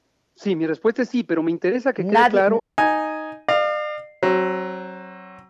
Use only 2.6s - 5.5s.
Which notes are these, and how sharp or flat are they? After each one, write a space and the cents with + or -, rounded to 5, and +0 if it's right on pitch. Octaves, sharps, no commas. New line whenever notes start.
D#4 +0 G#5 +0
D5 +45 F5 +0
F#3 +15 C4 +35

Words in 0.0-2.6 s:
Sí, mi respuesta es sí, pero me interesa que quede nadie, claro.